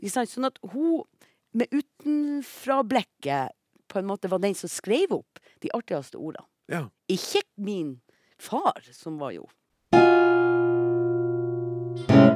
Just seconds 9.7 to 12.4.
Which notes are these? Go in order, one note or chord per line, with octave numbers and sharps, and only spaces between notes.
B2 F4 G#5
A2 C3 G#3 C4 C#4